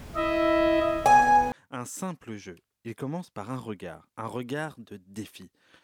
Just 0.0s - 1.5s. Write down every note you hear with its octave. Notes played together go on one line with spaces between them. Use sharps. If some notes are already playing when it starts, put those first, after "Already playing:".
E4 D#5 E5
B3 G#5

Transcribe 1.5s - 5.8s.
un simple jeu. Il commence par un regard, un regard de défi.